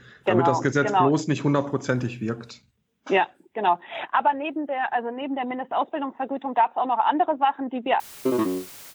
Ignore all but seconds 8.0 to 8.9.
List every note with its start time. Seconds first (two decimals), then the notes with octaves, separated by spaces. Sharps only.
8.25 C3
8.32 B2
8.38 A2
8.45 F#2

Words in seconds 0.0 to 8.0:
Damit genau, das Gesetz genau. bloß nicht hundertprozentig wirkt. Ja, genau. Aber neben der, also neben der Mindestausbildungsvergütung gab es auch noch andere Sachen, die wir,